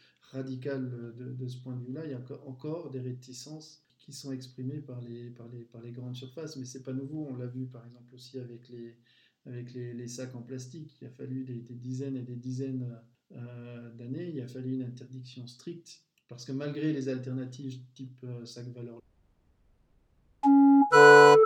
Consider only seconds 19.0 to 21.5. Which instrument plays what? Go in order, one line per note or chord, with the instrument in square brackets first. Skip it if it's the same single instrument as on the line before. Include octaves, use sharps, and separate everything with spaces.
[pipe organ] C#4
[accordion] D3 B4 F#6 [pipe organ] A4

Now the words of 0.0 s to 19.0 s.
radicale de, ce point de vue-là. Il y a encore des réticences qui sont exprimées par les, par les, par les grandes surfaces, mais c'est pas nouveau. On l'a vu par exemple aussi avec les, avec les, sacs en plastique. Il a fallu des, dizaines et des dizaines euh, d'années. Il a fallu une interdiction stricte parce que malgré les alternatives type euh, sac valeur